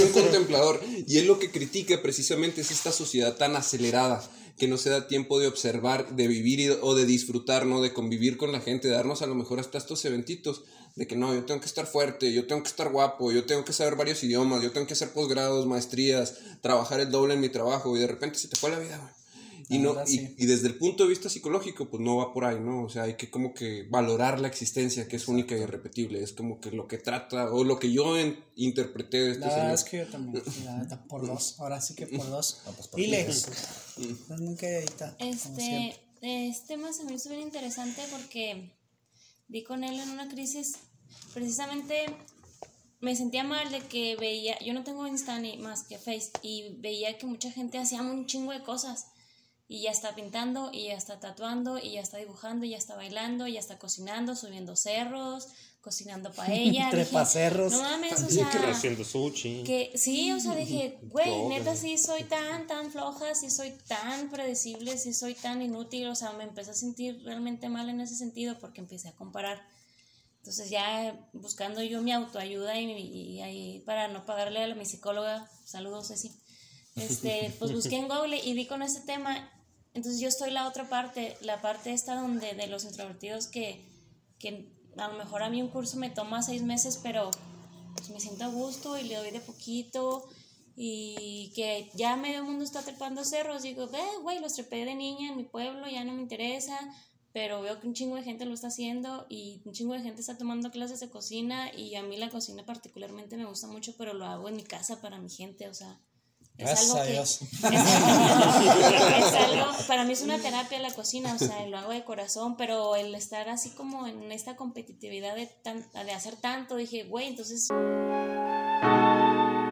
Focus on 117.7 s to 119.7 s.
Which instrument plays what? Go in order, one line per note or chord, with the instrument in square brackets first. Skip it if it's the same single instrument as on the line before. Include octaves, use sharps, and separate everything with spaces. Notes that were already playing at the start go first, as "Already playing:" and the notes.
Already playing: [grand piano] G#3 C#4 F#4
[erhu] G#5
A5
[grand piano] B2 G#3 D#4 F#4 A4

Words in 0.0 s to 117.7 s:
un contemplador. Y él lo que critica precisamente es esta sociedad tan acelerada que no se da tiempo de observar, de vivir o de disfrutar, ¿no? De convivir con la gente, de darnos a lo mejor hasta estos eventitos, de que no, yo tengo que estar fuerte, yo tengo que estar guapo, yo tengo que saber varios idiomas, yo tengo que hacer posgrados, maestrías, trabajar el doble en mi trabajo y de repente se te fue la vida, güey. Y, no, y, desde el punto de vista psicológico, pues no va por ahí, ¿no? O sea, hay que como que valorar la existencia, que es única y irrepetible. Es como que lo que trata, o lo que yo interpreté de este La verdad es que yo también, la por dos. Ahora sí que por dos. Dile. Pues nunca Este, este tema se me hizo bien interesante porque vi con él en una crisis. Precisamente me sentía mal de que veía, yo no tengo Insta ni más que Face, y veía que mucha gente hacía un chingo de cosas y ya está pintando, y ya está tatuando, y ya está dibujando, y ya está bailando, y ya está cocinando, subiendo cerros, cocinando paella. Trepa cerros. No mames, o sea. Que haciendo sushi. Que sí, o sea, dije, güey, neta sí soy tan, tan floja, sí soy tan predecible, sí soy tan inútil, o sea, me empecé a sentir realmente mal en ese sentido porque empecé a comparar. Entonces ya buscando yo mi autoayuda y, y ahí para no pagarle a mi psicóloga, saludos Ceci, este, pues busqué en Google y vi con ese tema entonces yo estoy la otra parte, la parte esta donde de los introvertidos que, que a lo mejor a mí un curso me toma seis meses, pero pues me siento a gusto y le doy de poquito y que ya medio mundo está trepando cerros, digo, ve, güey, los trepé de niña en mi pueblo, ya no me interesa, pero veo que un chingo de gente lo está haciendo y un chingo de gente está tomando clases de cocina y a mí la cocina particularmente me gusta mucho, pero lo hago en mi casa para mi gente, o sea, Gracias a Dios. para mí es una terapia la cocina, o sea, lo hago de corazón, pero el estar así como en esta competitividad de, de hacer tanto, dije, güey, entonces